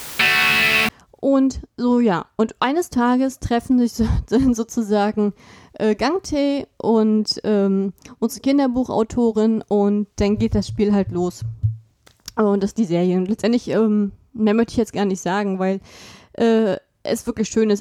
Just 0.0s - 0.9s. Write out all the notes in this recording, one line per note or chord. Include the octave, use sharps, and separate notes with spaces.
A3 F#4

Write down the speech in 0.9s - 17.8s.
Und so, ja. Und eines Tages treffen sich dann sozusagen äh, Gangtae und ähm, unsere Kinderbuchautorin und dann geht das Spiel halt los. Und das ist die Serie. Und letztendlich, ähm, mehr möchte ich jetzt gar nicht sagen, weil äh, es wirklich schön ist.